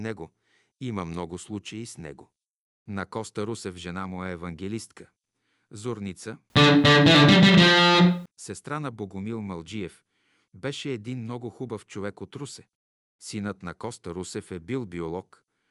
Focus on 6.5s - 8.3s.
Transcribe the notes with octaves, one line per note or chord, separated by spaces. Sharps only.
D3
D3
E3
D3
G3
G3
F3